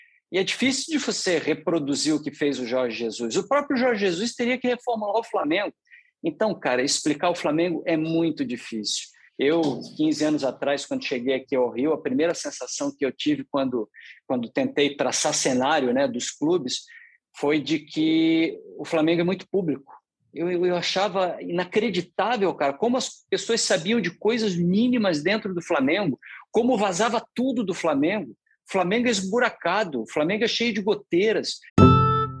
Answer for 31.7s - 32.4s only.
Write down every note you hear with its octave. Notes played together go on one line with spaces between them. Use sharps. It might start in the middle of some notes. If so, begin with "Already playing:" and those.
G1 F2 C3 A4